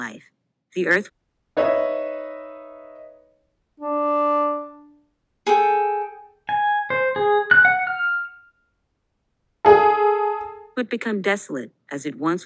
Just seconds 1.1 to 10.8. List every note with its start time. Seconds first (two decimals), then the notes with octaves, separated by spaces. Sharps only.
1.57 D#4 B4 C#5 D#5 E5
3.80 D4
5.47 G#4 A4 G5
6.49 G#5
6.90 C5
7.16 G#4
7.51 F#6
7.65 F#5
7.87 F6
9.65 G#4 A4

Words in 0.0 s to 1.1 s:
life, the earth